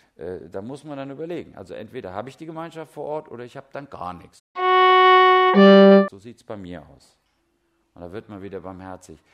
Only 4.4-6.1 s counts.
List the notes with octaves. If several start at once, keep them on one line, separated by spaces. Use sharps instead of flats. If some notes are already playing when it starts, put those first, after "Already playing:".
F#4
G3 D5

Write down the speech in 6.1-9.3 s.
So sieht es bei mir aus. Und da wird man wieder barmherzig.